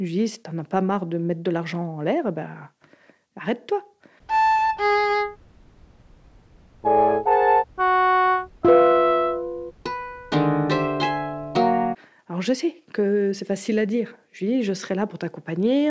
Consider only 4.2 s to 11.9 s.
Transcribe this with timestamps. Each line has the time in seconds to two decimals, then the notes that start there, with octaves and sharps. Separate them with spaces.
4.31 A5
4.79 G#4
6.85 A2 G#4 A4 D5 G#5
7.26 G#4 A#4 C5 F#5 A5
7.79 F#4
8.65 F4 B4 E5
9.86 B4
10.32 D3 D#3 G#3 D4
10.70 G4 C5 E5
11.00 E5 G#5 C6
11.55 F#3 A#3